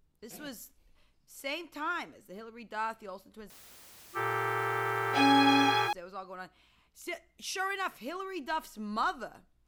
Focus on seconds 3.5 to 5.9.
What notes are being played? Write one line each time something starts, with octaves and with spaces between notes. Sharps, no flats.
A#2 G4 A4
C#4 G#5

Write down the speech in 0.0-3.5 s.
This was same time as the Hilary Duff, the Olsen twins.